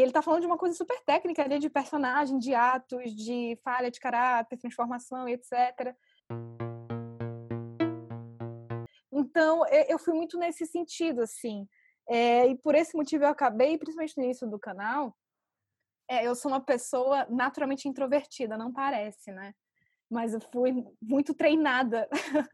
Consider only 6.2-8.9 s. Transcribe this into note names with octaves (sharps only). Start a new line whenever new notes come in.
A#2
A#2
A#2
A#2
A#2
A#2 E4
A#2
A#2
A#2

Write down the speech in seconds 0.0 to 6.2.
E ele tá falando de uma coisa super técnica ali, de personagem, de atos, de falha de caráter, transformação, etc.